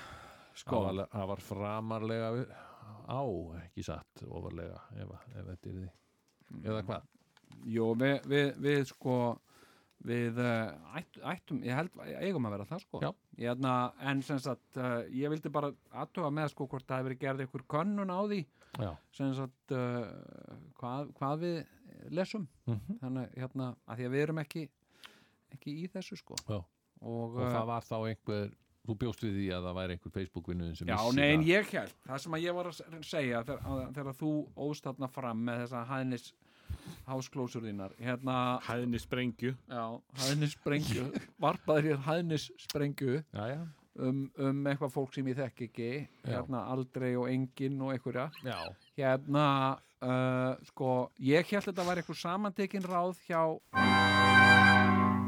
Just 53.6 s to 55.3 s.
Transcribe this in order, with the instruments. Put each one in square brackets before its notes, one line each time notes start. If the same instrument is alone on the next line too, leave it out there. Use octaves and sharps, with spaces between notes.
[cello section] G2 B2 [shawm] G5 [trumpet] C6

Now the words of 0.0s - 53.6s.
sko. það var framarlega á, ekki satt ofarlega, ef, að- ef þetta er því. Eða hvað? jú, við, við, við sko við uh, ætt, ættum, ég held eigum að vera það sko. Ég, hefna, en sem sagt, uh, ég vildi bara aðtuga með sko hvort það hefur verið gerð ykkur könnun á því. Já, sem sagt uh, hvað, hvað við lesum. Mhm. þannig hérna, að því að við erum ekki ekki í þessu sko. Já. og, og það var þá einhver þú bjóst við því að það væri einhver Facebook-vinnuðin sem Já, vissi nei, en það. ég held, það sem að ég var að segja þegar, að- þegar þú óst þarna fram með þessa hæðnis hásklósur þínar hérna, Hæðni sprengju já, hæðnis sprengju varpaður hér hæðnis sprengju já, já, um, um eitthvað fólk sem ég þekk ekki. Hérna aldrei og enginn og einhverja. Já. hérna, uh, sko ég held þetta var eitthvað samantekin ráð hjá